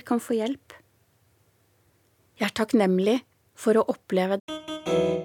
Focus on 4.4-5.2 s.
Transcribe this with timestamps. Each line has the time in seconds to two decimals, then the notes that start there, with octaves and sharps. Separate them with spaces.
4.48 D#4
4.68 D#4
4.86 E2 D#3 F#3 B3 E4